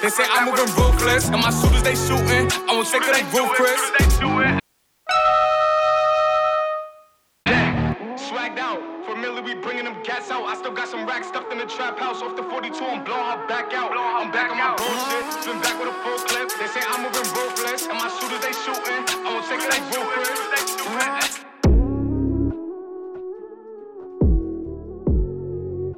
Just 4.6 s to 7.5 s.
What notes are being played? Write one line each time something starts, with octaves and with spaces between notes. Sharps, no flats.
D#5 F#5 E6